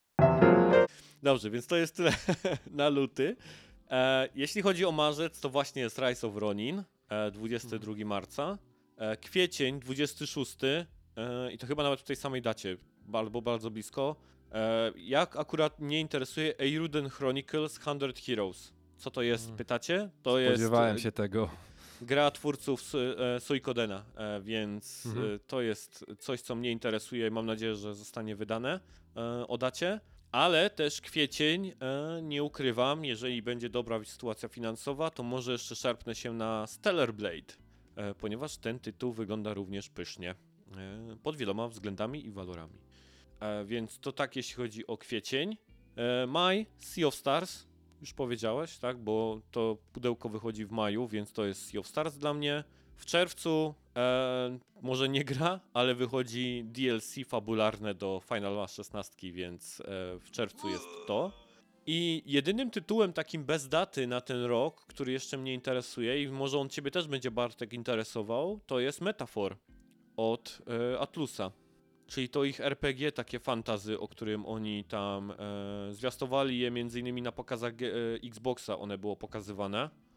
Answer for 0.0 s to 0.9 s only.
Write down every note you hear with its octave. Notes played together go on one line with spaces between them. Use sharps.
E2 C3 E5
F3 F#3 G#3 A#3 C4 F4
A#4 C5 D5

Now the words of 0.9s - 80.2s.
Dobrze, więc to jest tyle na luty. E, jeśli chodzi o marzec, to właśnie jest Rise of Ronin, e, 22 marca. E, kwiecień, 26. E, I to chyba nawet w tej samej dacie, albo bardzo blisko. E, jak akurat mnie interesuje Eiruden Chronicles 100 Heroes. Co to jest, pytacie? To jest Spodziewałem e, się tego. gra twórców e, Suikodena, więc Mhm. to jest coś, co mnie interesuje i mam nadzieję, że zostanie wydane o dacie. Ale też kwiecień, e, nie ukrywam, jeżeli będzie dobra sytuacja finansowa, to może jeszcze szarpnę się na Stellar Blade, e, ponieważ ten tytuł wygląda również pysznie, e, pod wieloma względami i walorami. Więc to tak, jeśli chodzi o kwiecień. Maj, Sea of Stars, już powiedziałeś, tak? Bo to pudełko wychodzi w maju, więc to jest Sea of Stars dla mnie. W czerwcu e, może nie gra, ale wychodzi DLC fabularne do Final 16, więc e, w czerwcu jest to. I jedynym tytułem takim bez daty na ten rok, który jeszcze mnie interesuje i może on ciebie też będzie Bartek interesował, to jest Metafor od e, Atlusa. Czyli to ich RPG, takie fantazy, o którym oni tam e, zwiastowali je między innymi na pokazach e, Xboxa, one było pokazywane.